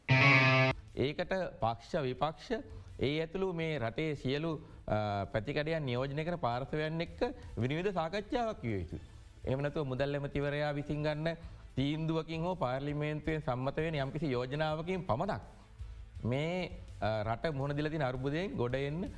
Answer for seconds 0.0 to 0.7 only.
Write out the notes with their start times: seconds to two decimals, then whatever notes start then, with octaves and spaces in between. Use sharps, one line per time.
0.10 C3
0.21 C#3
0.32 C3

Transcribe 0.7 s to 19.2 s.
ඒකට පක්ෂ විපක්ෂ ඒ ඇතුළු මේ රටේ සියලු පැතිකඩයන් නියෝජනය කර පාර්ථවයන් එක්ක විනිවිධ සාකච්ඡාවක් විය යුතු. එමනතුව මුදල් එමතිවරයා විසින් ගන්න තීන්දුවකින් හෝ පාර්ලිමේන්තුවෙන් සම්මතවෙන යම්කිසි යෝජනාවකින් පමණක්. මේ රට මුහුණ දිලති අර්බුදයෙන් ගොඩ එන්න